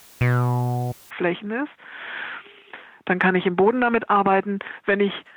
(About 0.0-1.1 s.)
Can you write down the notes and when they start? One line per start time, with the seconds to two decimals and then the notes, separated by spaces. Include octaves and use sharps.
0.21 B2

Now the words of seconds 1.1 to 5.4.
Flächen ist. Dann kann ich im Boden damit arbeiten. Wenn ich